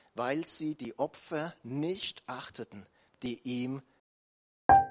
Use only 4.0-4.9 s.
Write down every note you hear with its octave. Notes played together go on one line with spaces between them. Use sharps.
G5